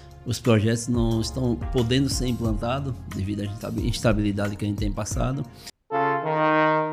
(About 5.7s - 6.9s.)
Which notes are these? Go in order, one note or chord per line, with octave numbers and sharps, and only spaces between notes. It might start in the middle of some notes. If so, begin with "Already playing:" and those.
C#3 F4 A4
D#3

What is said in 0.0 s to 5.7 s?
os projetos não estão podendo ser implantados devido à instabilidade que a gente tem passado,